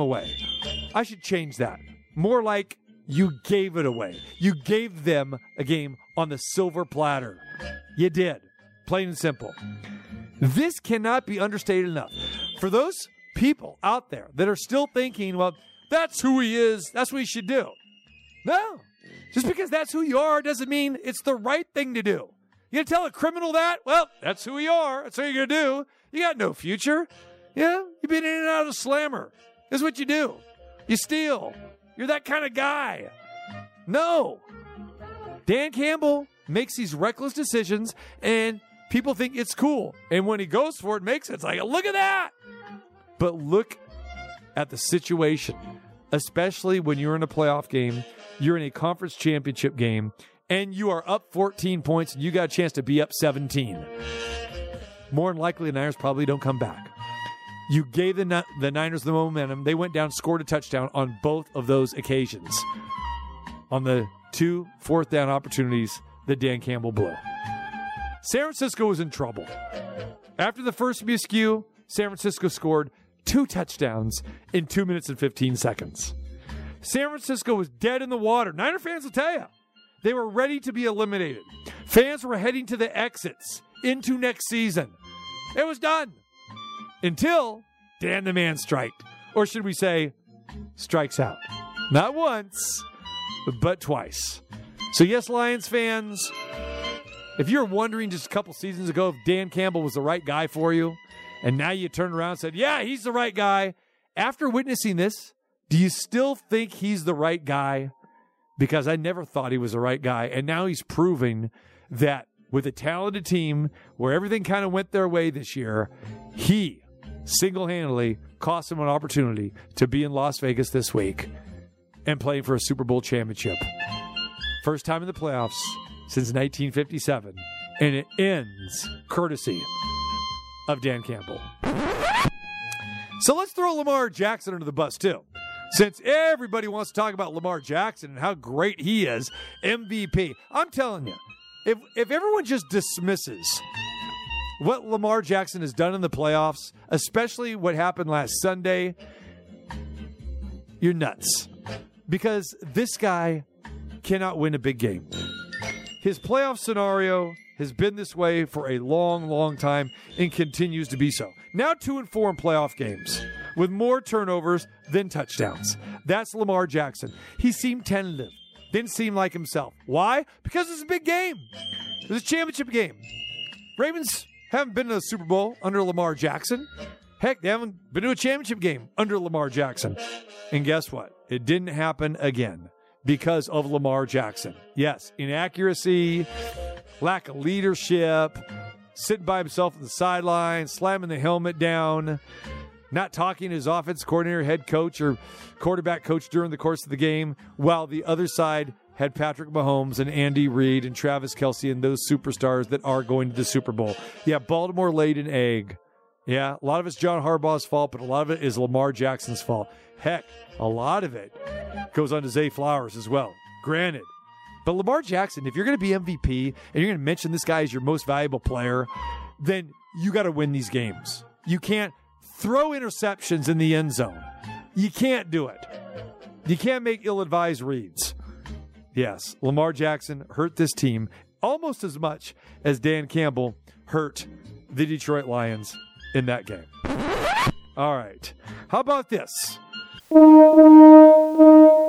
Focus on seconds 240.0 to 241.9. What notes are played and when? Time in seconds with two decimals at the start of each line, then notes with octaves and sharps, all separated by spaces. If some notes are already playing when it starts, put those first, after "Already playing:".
240.13 D#4
240.54 D#4
241.37 D#4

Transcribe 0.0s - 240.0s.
away. I should change that. More like you gave it away. You gave them a game on the silver platter. You did. Plain and simple. This cannot be understated enough. For those people out there that are still thinking, well, that's who he is, that's what he should do. No. Just because that's who you are doesn't mean it's the right thing to do. You gonna tell a criminal that? Well, that's who you are. That's what you're gonna do. You got no future. Yeah, you've been in and out of slammer. This is what you do. You steal. You're that kind of guy. No. Dan Campbell makes these reckless decisions and people think it's cool. And when he goes for it, makes it. It's like, look at that. But look at the situation, especially when you're in a playoff game, you're in a conference championship game, and you are up 14 points and you got a chance to be up 17. More than likely, the Niners probably don't come back. You gave the, the Niners the momentum. They went down, scored a touchdown on both of those occasions. on the two fourth down opportunities that Dan Campbell blew. San Francisco was in trouble. After the first miscue, San Francisco scored two touchdowns in two minutes and 15 seconds. San Francisco was dead in the water. Niner fans will tell you. They were ready to be eliminated. Fans were heading to the exits into next season. It was done. Until Dan the Man striked. Or should we say, strikes out. Not once, but twice. So, yes, Lions fans, if you're wondering just a couple seasons ago if Dan Campbell was the right guy for you, and now you turn around and said, yeah, he's the right guy, after witnessing this, do you still think he's the right guy? Because I never thought he was the right guy. And now he's proving that with a talented team where everything kind of went their way this year, he single handedly cost him an opportunity to be in Las Vegas this week and playing for a Super Bowl championship. First time in the playoffs since 1957. And it ends courtesy of Dan Campbell. So let's throw Lamar Jackson under the bus, too. Since everybody wants to talk about Lamar Jackson and how great he is, MVP. I'm telling you, if if everyone just dismisses what Lamar Jackson has done in the playoffs, especially what happened last Sunday, you're nuts. Because this guy cannot win a big game. His playoff scenario has been this way for a long, long time and continues to be so. Now two and four in playoff games with more turnovers than touchdowns. That's Lamar Jackson. He seemed tentative. Didn't seem like himself. Why? Because it's a big game. It's a championship game. Ravens haven't been to a Super Bowl under Lamar Jackson. Heck, they haven't been to a championship game under Lamar Jackson. And guess what? It didn't happen again because of Lamar Jackson. Yes, inaccuracy, lack of leadership, sitting by himself on the sideline, slamming the helmet down, not talking to his offense coordinator, head coach, or quarterback coach during the course of the game, while the other side had Patrick Mahomes and Andy Reid and Travis Kelce and those superstars that are going to the Super Bowl. Yeah, Baltimore laid an egg. Yeah, a lot of it's John Harbaugh's fault, but a lot of it is Lamar Jackson's fault. Heck, a lot of it goes on to Zay Flowers as well. Granted. But Lamar Jackson, if you're going to be MVP and you're going to mention this guy as your most valuable player, then you got to win these games. You can't throw interceptions in the end zone. You can't do it. You can't make ill advised reads. Yes, Lamar Jackson hurt this team almost as much as Dan Campbell hurt the Detroit Lions in that game. All right. How about this?